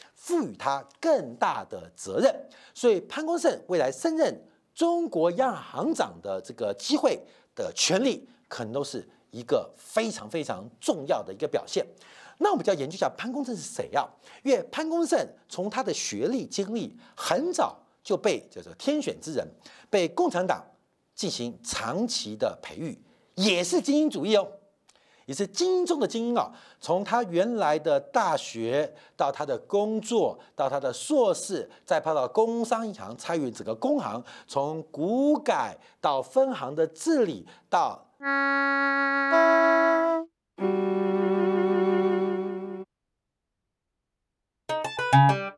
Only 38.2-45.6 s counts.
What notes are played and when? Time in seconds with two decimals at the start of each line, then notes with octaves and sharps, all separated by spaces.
38.23 C#4
39.32 E4
40.58 G3 F#4
44.69 D#4
44.84 A5
44.99 B4
45.13 C#3
45.29 G3